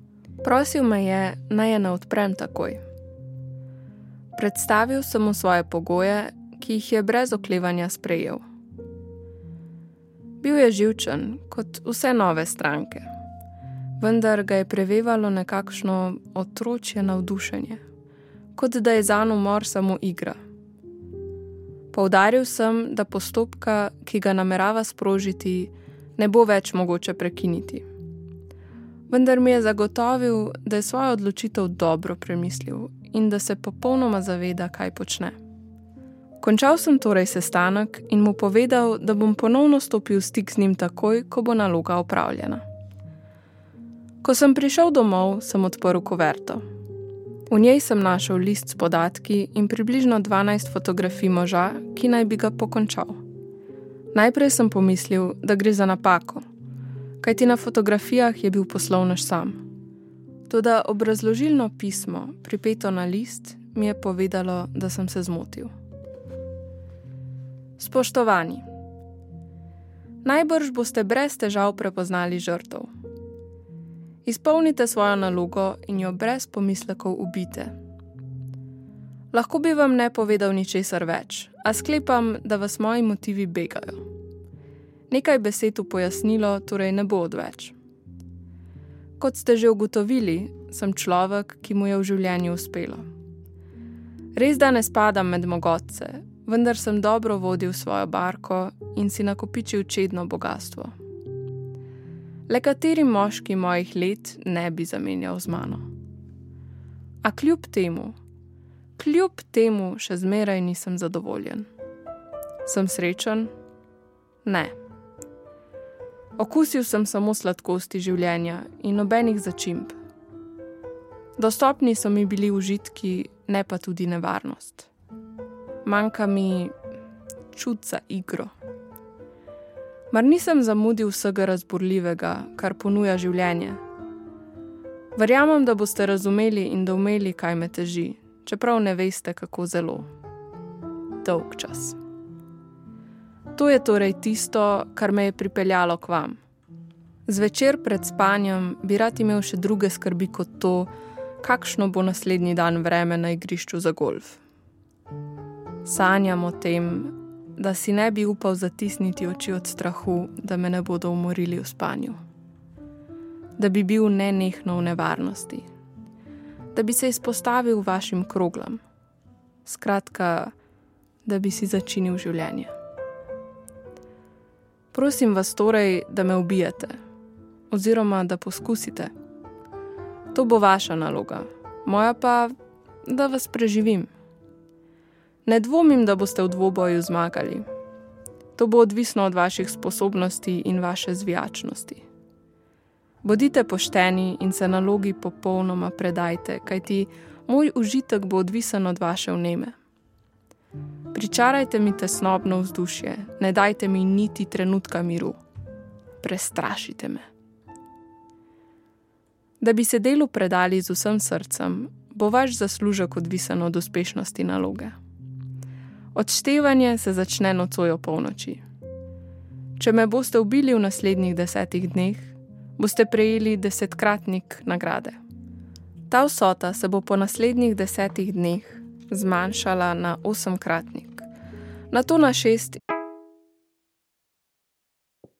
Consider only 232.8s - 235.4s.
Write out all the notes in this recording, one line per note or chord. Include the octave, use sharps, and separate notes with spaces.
E4 G#4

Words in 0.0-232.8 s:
Prosil me je, naj je ne odprem takoj. Predstavil sem mu svoje pogoje, ki jih je brez oklevanja sprejel. Bil je živčen, kot vse nove stranke vendar ga je prevevalo nekakšno otročje navdušenje, kot da je za umor samo igra. Poudaril sem, da postopka, ki ga namerava sprožiti, ne bo več mogoče prekiniti. Vendar mi je zagotovil, da je svojo odločitev dobro premislil in da se popolnoma zaveda, kaj počne. Končal sem torej sestanek in mu povedal, da bom ponovno stopil v stik z njim takoj, ko bo naloga opravljena. Ko sem prišel domov, sem odprl kuverto. V njej sem našel list s podatki in približno 12 fotografij moža, ki naj bi ga pokončal. Najprej sem pomislil, da gre za napako, kajti na fotografijah je bil poslovnež sam. Toda obrazložilno pismo, pripeto na list, mi je povedalo, da sem se zmotil. Spoštovani, najbrž boste brez težav prepoznali žrtev. Izpolnite svojo nalogo in jo brez pomislekov ubite. Lahko bi vam ne povedal ničesar več, a sklepam, da vas moji motivi begajo. Nekaj besed v pojasnilo torej ne bo odveč. Kot ste že ugotovili, sem človek, ki mu je v življenju uspelo. Res da ne spadam med mogotce, vendar sem dobro vodil svojo barko in si nakopičil čedno bogatstvo le kateri moški mojih let ne bi zamenjal z mano. A kljub temu, kljub temu še zmeraj nisem zadovoljen. Sem srečen? Ne. Okusil sem samo sladkosti življenja in nobenih začimb. Dostopni so mi bili užitki, ne pa tudi nevarnost. Manjka mi čut za igro. Mar nisem zamudil vsega razborljivega, kar ponuja življenje? Verjamem, da boste razumeli in doumeli, kaj me teži, čeprav ne veste, kako zelo. Dolg čas. To je torej tisto, kar me je pripeljalo k vam. Zvečer pred spanjem bi rad imel še druge skrbi kot to, kakšno bo naslednji dan vreme na igrišču za golf. Sanjam o tem, da si ne bi upal zatisniti oči od strahu, da me ne bodo umorili v spanju. Da bi bil nenehno v nevarnosti, da bi se izpostavil vašim kroglam, skratka, da bi si začinil življenje. Prosim vas torej, da me ubijete, oziroma da poskusite. To bo vaša naloga, moja pa, da vas preživim. Ne dvomim, da boste v dvoboju zmagali. To bo odvisno od vaših sposobnosti in vaše zvijačnosti. Bodite pošteni in se nalogi popolnoma predajte, kajti Moj užitek bo odvisen od vaše vneme. Pričarajte mi tesnobno vzdušje, ne dajte mi niti trenutka miru. Prestrašite me. Da bi se delu predali z vsem srcem, bo vaš zaslužek odvisen od uspešnosti naloge. Odštevanje se začne nocoj o polnoči. Če me boste ubili v naslednjih desetih dneh, boste prejeli desetkratnik nagrade. Ta vsota se bo po naslednjih desetih dneh zmanjšala na osemkratnik, na to na šest